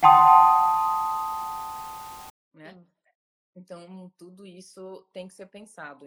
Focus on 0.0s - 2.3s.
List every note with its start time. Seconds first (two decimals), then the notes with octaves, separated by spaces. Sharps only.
0.03 F#5 G5 A5 C6 D#6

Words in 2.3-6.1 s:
né? Sim. Então, tudo isso tem que ser pensado.